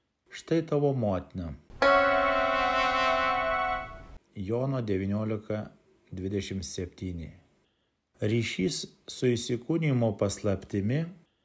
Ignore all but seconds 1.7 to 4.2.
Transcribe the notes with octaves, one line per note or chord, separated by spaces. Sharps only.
C4 C#4 E5 F#5 C#6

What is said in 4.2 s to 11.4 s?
Jono 19.27. Ryšys su įsikūnymo paslaptimi